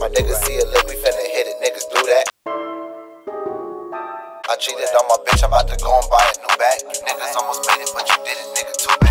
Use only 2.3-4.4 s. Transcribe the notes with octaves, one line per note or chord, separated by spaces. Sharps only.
E4 A4 D5 E5 C6
G4 G#4 D#5
F4 F#4 A4
E5 G5 A5 D6 D#6